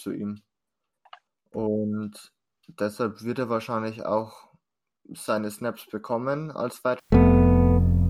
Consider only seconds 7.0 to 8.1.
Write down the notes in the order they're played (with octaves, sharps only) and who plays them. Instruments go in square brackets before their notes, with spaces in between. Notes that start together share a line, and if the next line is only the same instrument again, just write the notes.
[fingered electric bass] F1 F2 [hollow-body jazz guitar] A3 B3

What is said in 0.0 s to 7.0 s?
zu ihm. Und deshalb wird er wahrscheinlich auch seine Snaps bekommen als Wide